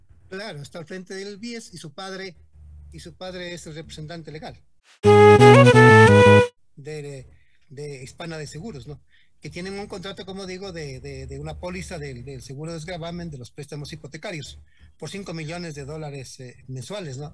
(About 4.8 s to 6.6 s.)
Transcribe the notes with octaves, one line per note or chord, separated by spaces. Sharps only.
G#2 G#4
B2 G#4
C#5
B4
B2 A4
A2
G#2 B4
G#2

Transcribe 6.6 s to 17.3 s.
de de Hispana de Seguros, ¿no? Que tienen un contrato, como digo, de, de, una póliza del, seguro de desgravamen de los préstamos hipotecarios por 5 millones de dólares eh, mensuales, ¿no?